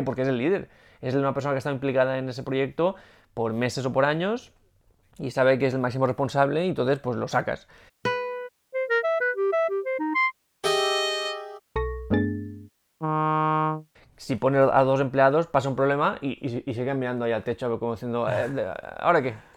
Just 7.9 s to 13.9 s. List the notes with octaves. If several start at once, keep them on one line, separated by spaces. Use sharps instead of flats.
B4
C5
A#4
E5
B4
G4
E5
G4
C5
D#4
C6
G4 G#4 D#5 E5
B1 A4 C#6 A#6
G2 A3 B3 D4 G#4 A6
D#3